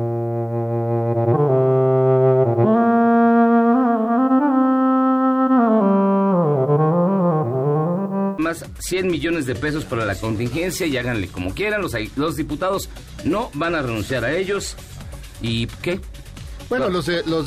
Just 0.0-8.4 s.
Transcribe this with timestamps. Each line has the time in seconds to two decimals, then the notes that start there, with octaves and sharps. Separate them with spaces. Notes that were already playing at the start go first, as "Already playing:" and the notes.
Already playing: A#2
1.15 A#2
1.26 A#2
1.33 D#3
1.36 D3
1.48 C3
2.45 A#2
2.56 A#2
2.66 A3
2.77 A#3
3.74 C4
3.85 A#3
3.97 A3
4.08 A#3
4.18 C4
4.29 C4
4.40 D4
4.50 C4
5.48 C4
5.59 A#3
5.69 A3
5.81 G3
6.35 F3
6.46 D3
6.56 C3
6.66 D3
6.77 D#3
6.93 F3
7.07 G3
7.21 F3
7.31 D#3
7.43 A#2
7.53 C3
7.64 D3
7.76 D#3
7.86 F3
7.96 G3
8.07 G3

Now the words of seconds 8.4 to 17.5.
más 100 millones de pesos para la contingencia y háganle como quieran. Los, los diputados no van a renunciar a ellos. ¿Y qué? Bueno, No. los, de, los